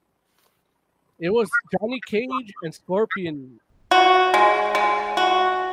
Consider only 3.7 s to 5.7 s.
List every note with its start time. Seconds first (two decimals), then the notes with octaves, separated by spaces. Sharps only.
3.91 F#4
4.34 G#3
4.75 G#3
5.17 F#4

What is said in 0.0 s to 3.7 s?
It was Johnny Cage and Scorpion.